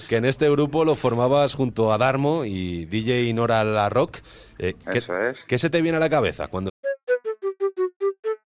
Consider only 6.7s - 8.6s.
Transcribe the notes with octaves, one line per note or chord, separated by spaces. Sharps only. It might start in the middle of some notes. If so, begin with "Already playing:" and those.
C#5
B4
A4
G4
G4
F#4
G4
A4